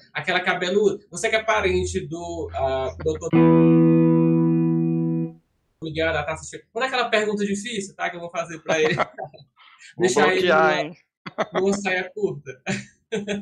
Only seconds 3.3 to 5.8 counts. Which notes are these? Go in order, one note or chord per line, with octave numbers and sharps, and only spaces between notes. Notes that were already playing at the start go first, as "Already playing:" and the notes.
E3 B3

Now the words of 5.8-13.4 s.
Miguel da Taça Manda aquela pergunta difícil, tá? Que eu vou fazer para ele. Deixar bloquear, ele numa, numa saia curta.